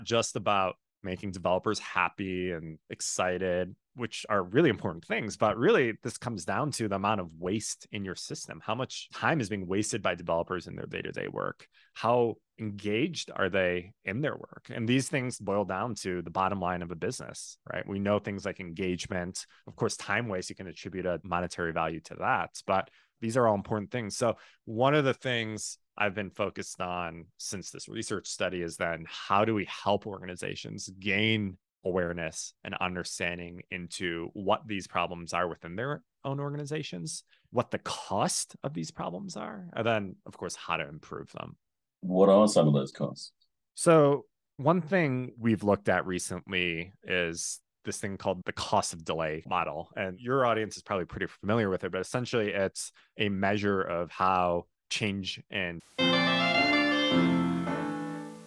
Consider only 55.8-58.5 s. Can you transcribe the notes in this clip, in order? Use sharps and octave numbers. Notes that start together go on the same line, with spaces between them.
A#2 F3 C4 C5
D5
E5
F5
D2 D3 A3 D4 F5
D5
C5
F2 C3 F3 A3 E4
E3 A3 D4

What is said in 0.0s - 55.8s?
just about making developers happy and excited, which are really important things. But really, this comes down to the amount of waste in your system. How much time is being wasted by developers in their day to day work? How engaged are they in their work? And these things boil down to the bottom line of a business, right? We know things like engagement, of course, time waste, you can attribute a monetary value to that. But these are all important things. So, one of the things I've been focused on since this research study is then how do we help organizations gain awareness and understanding into what these problems are within their own organizations, what the cost of these problems are, and then, of course, how to improve them. What are some of those costs? So, one thing we've looked at recently is this thing called the cost of delay model. And your audience is probably pretty familiar with it, but essentially it's a measure of how change in